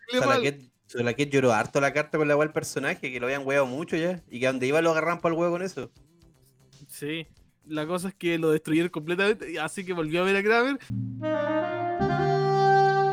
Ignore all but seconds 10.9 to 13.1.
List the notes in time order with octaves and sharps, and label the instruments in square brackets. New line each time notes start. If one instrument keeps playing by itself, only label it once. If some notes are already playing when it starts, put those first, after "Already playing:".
Already playing: [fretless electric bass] A#2 G3 C4
[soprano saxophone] D#4
D4
D#4
F4
[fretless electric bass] D3 G#3 C4 [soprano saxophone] G4
[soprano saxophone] F4
G4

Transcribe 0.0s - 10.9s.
Salaquet, Salaquet lloró harto la carta con la weá del personaje, que lo habían weado mucho ya. Y que a donde iba lo agarran para el huevo con eso. Sí. La cosa es que lo destruyeron completamente, y así que volvió a ver a Kramer